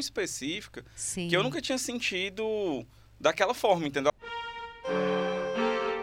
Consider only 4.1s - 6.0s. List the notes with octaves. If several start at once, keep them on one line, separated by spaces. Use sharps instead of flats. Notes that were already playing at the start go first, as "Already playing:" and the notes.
A#4
D3 F#3 C5 G5
A#3 G4 A4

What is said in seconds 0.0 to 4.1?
específica Sim. que eu nunca tinha sentido daquela forma, entendeu?